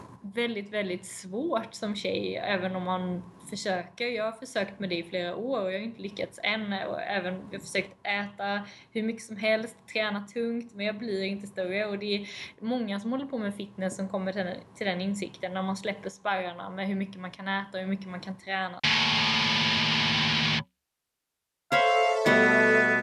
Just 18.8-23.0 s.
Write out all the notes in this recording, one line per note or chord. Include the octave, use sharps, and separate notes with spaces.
D#2 A2
A4 C5 C#5 E5 F5 B5
B2 G3 A3 B3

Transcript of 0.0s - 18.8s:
väldigt, väldigt svårt som tjej, även om man försöker. Jag har försökt med det i flera år och jag har inte lyckats än. Och även, jag har försökt äta hur mycket som helst, träna tungt, men jag blir inte större. Och det är många som håller på med fitness som kommer till den, till den insikten när man släpper spärrarna med hur mycket man kan äta och hur mycket man kan träna.